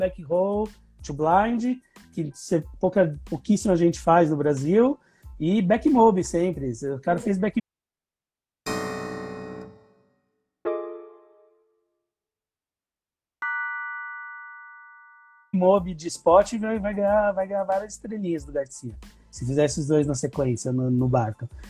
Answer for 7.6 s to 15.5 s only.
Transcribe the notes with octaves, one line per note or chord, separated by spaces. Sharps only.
B1 G2 C3 C4 D#4 C6
F4 G#4 A4 D#5 C6 D6
A#5 D6 F#6 B6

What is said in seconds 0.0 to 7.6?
back roll, to blind, que pouca, pouquíssima gente faz no Brasil, e back mob sempre. O cara fez back